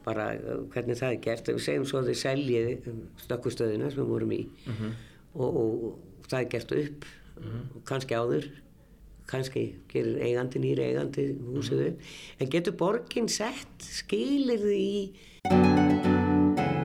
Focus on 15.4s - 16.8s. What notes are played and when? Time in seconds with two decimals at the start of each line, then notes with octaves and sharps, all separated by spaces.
15.45 F#5
15.50 F#2 D3 F#3 B3 D4 G5
15.64 G#5
15.77 F#5
15.90 E5
16.03 F#2 D3 F#3 B3 D4
16.57 D2 C#3 E3 G#3 F#5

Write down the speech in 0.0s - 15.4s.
bara uh, hvernig það er gert, ef við segjum svo að þið seljiði um, stökkustöðina sem við vorum í mm -hmm. og, og, og það er gert upp, mm -hmm. kannski áður, kannski gerir eigandi nýri eigandi húsið upp, mm -hmm. en getur borginn sett, skilir þið í,